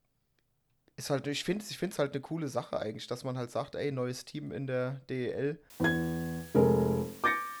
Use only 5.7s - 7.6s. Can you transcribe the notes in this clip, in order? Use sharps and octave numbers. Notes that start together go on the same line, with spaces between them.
E2 G#6
F1 G#3 A4 A#4
D6 G6 A6 A#6 C#7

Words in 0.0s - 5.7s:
ist halt, ich finde ich finde es halt eine coole Sache eigentlich, dass man halt sagt, ey, neues Team in der DEL,